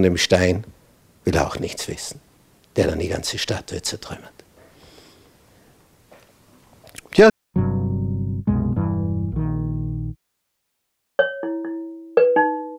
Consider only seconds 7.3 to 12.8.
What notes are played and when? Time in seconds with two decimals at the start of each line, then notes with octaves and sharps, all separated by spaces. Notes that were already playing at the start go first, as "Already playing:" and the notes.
7.56 G1 G2 C3 F#3
8.47 C2 F#2 B2 G#3
8.76 E1 G2 E3
9.32 A#1 D#3
11.19 C#5
11.43 E4
11.65 E4
12.17 B4
12.36 D#4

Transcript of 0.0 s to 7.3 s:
dem Stein will er auch nichts wissen, der dann die ganze Statue zertrümmert. Ja,